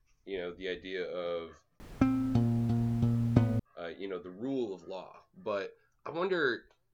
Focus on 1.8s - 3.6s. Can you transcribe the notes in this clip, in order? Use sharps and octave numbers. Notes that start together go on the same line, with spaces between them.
A#2 C4
A#2
A#2
A#2
A2 B3